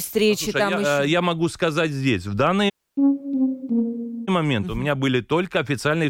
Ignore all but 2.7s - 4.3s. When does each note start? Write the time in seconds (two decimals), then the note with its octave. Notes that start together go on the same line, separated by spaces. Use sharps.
2.98 C#4
3.33 C4
3.70 A#3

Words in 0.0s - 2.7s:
встречи? Слушай, там я, еще? э, я могу сказать здесь, в данный